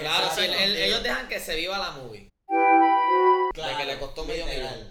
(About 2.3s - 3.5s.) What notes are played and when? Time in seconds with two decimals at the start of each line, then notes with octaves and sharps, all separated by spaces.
2.50 E4 G4 B4 G5
2.79 B5
3.07 F#4 C5